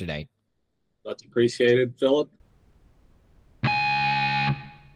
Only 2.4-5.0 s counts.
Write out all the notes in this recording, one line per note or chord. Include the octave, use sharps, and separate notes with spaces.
C#2 G#5